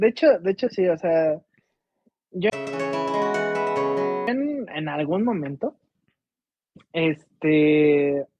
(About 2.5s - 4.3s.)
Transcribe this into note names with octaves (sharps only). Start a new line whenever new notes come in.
C#3 E5
E5
E3 C#4
C#5
E3 E4
E4
G#3 B3
F#4
E3 F#5
B3 E5
E5
C#3 C#5
F#3 B3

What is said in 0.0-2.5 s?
de hecho, de hecho sí, o sea, yo